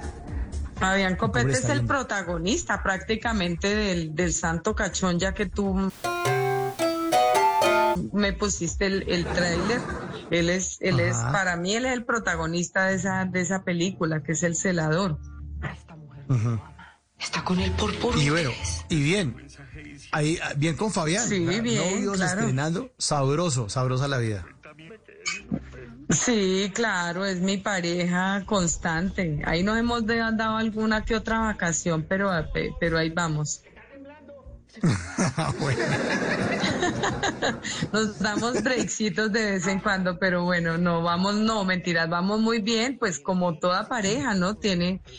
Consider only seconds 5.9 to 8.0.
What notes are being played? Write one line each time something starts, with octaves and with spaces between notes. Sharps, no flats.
F4
C3 F#4
E4 E5
F#4 B4 D#5 F#5
G4 F5 A5
A3 F4 D#5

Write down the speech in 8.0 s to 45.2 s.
me pusiste el, el tráiler. Él es, él es, para mí él es el protagonista de esa, de esa película, que es el celador. Está con él por por Y bueno, y bien, ahí ah, bien con Fabián. Sí, bien, Novios claro. estrenando, sabroso, sabrosa la vida. Sí, claro, es mi pareja constante. Ahí nos hemos dado alguna que otra vacación, pero, pero ahí vamos. Bueno, Nos damos breaksitos de vez en cuando, pero bueno, no vamos, no, mentiras, vamos muy bien, pues como toda pareja, ¿no? Tiene